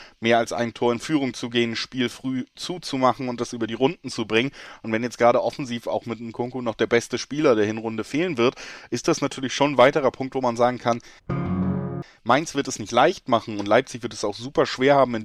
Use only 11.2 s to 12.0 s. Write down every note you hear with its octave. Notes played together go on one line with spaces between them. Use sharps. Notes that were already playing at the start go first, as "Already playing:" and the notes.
C#3 F3
F#2
C#3